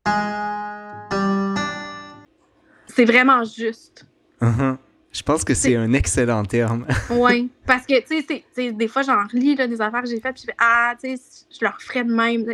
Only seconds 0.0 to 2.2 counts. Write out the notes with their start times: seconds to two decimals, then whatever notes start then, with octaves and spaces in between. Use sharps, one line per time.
0.06 G#3
1.11 G3
1.56 D4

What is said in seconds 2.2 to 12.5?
C'est vraiment juste. Uh-huh. Je pense que c'est un excellent terme. oui, parce que, tu sais, des fois, j'en relis des affaires que j'ai faites, puis je fais Ah, tu sais, je leur ferais de même.